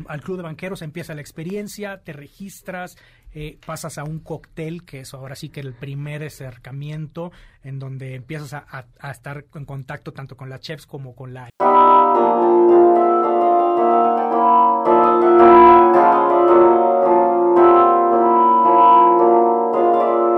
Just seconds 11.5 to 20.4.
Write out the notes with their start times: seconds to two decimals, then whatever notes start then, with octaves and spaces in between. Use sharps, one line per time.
11.60 G3 B3 D#4 E5 F#5
11.87 F5 G5
12.14 F3 A#3 D4 G#5 A#5
12.42 G5 A5
12.69 G#3 C4 F4 F5 G5
12.95 E5 F#5
13.23 A3 D4 F4 D#5 F5
13.41 D#5 F5
13.59 F5 G5
13.77 A#3 D#4 E5 F#5
13.91 F5 G5
14.04 F#5 G#5
14.17 G5 A5
14.31 A#3 C#4 E4
14.85 F3 A#3 D#4 D5 E5
15.03 D#5 F5
15.21 E5 F#5
15.39 A#3 C#4 E4 F5 G5
15.67 F#5 G#5
15.94 F3 G#3 C#4 F4 G5 A5
16.12 D#5 F5
16.30 D5 E5
16.48 F#3 A#3 C#4 D#5 F5
17.02 F3 A#3 C#4
17.56 G3 C4 F4 E5 F#5
18.11 A#3 C#4 E4
18.64 F3 A#3 C#4 E4
19.19 F#3 A#3 D4
19.73 G#3 C#4 F4 D#5 F5
19.93 F5
20.00 D5 E5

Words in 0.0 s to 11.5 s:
Club de Banqueros empieza la experiencia, te registras, eh, pasas a un cóctel, que es ahora sí que el primer acercamiento, en donde empiezas a, a, estar en contacto tanto con la chefs como con la